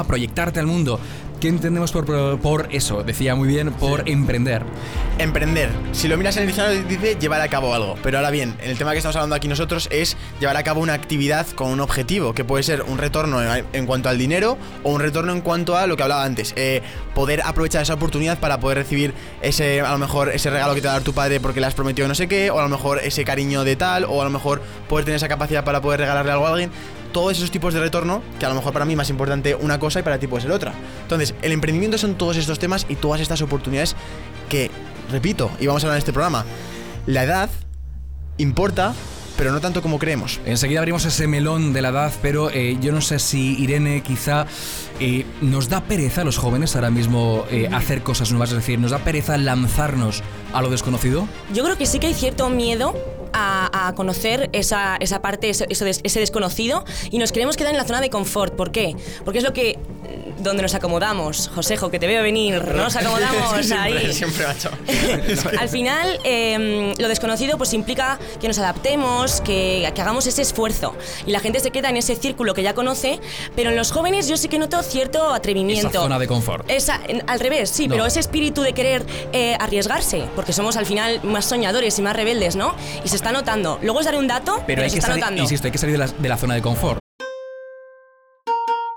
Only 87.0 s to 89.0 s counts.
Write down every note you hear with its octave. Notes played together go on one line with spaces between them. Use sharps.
C5
A#4
A#4